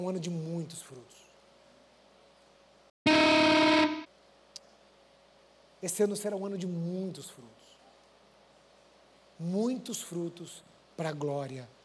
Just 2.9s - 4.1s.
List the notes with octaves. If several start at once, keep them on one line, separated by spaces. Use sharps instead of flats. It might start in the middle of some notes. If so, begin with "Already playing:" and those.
D#4 E4